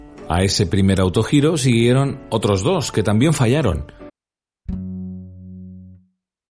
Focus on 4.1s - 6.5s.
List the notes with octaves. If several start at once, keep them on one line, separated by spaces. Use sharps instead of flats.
F#2 F#3